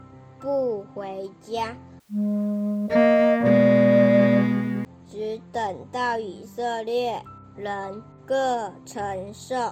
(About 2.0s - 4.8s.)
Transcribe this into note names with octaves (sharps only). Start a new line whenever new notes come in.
G#3
A#3 D#5
B2 G#3 D5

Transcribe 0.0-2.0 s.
不回家，